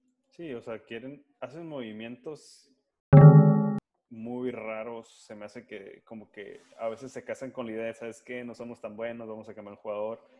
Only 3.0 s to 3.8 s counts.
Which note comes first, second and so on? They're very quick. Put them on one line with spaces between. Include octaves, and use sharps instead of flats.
D3 G#3 D#3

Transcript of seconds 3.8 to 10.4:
muy raros. Se me hace que como que a veces se casan con la idea de, ¿sabes qué? No somos tan buenos, vamos a cambiar el jugador.